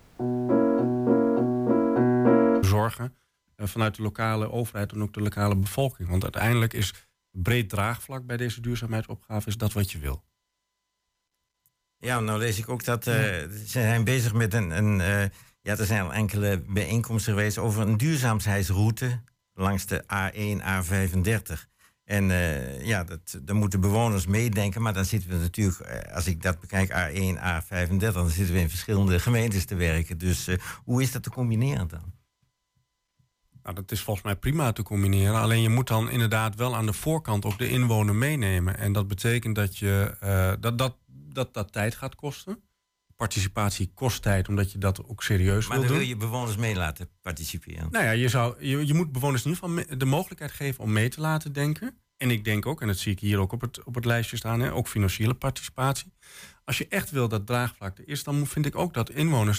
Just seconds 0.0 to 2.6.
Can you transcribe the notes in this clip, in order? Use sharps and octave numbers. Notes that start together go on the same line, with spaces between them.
B2
A#3 C#4 E4
B2
A#3 C#4 E4
B2
A#3 C#4 E4
B2
A#3 C#4 E4